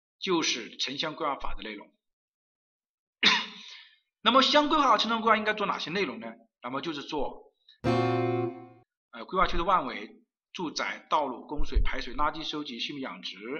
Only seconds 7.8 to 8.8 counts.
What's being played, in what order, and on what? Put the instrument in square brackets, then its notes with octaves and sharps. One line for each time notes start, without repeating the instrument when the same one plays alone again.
[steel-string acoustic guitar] A#2 C4 F4 F#4